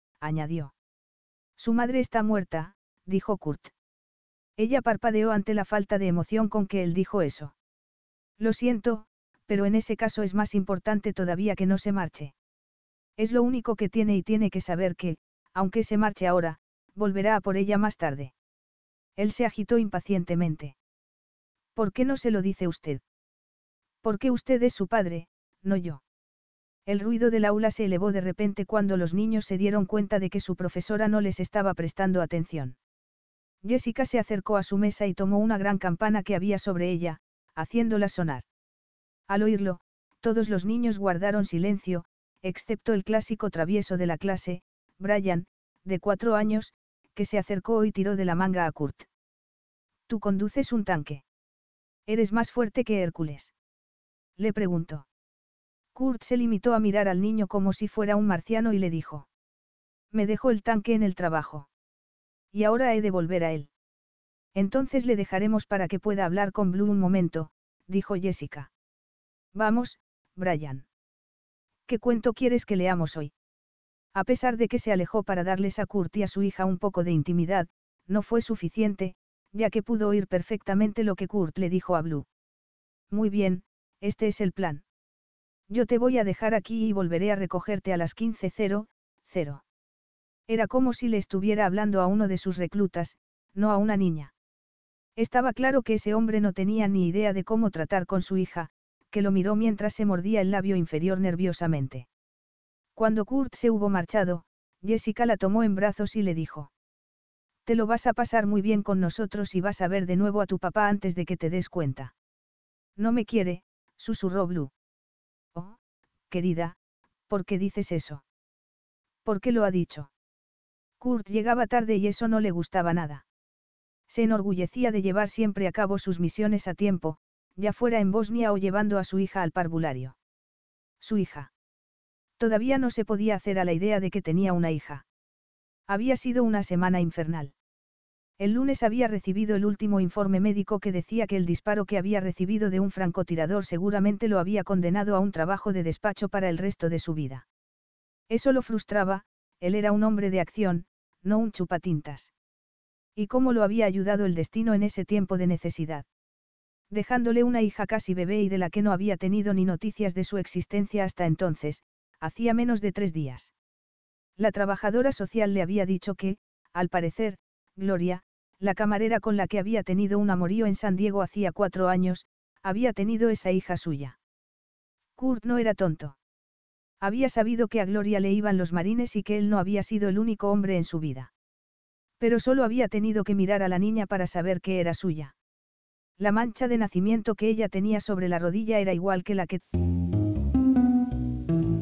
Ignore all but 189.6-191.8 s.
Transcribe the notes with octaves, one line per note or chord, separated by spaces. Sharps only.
F2
G#2
C#2
C4
B3
B1
E3
A1